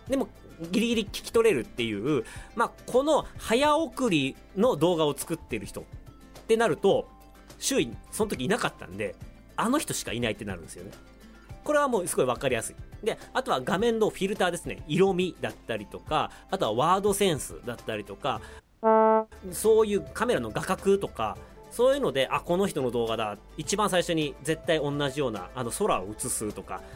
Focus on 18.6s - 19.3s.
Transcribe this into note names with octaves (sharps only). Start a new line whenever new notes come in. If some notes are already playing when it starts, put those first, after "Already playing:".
A3